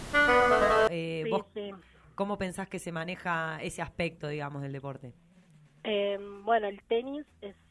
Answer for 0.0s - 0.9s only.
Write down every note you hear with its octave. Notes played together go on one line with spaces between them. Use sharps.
D4
B3
B3
A3
G#3
A3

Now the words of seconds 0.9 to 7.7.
Sí, ¿vos sí. ¿Cómo pensás que se maneja ese aspecto, digamos, del deporte? Eh, bueno, el tenis es